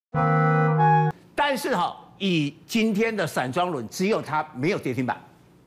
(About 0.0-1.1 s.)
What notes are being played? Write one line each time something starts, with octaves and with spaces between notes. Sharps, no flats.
D#3 A#3 C4 B4
F#4 G#5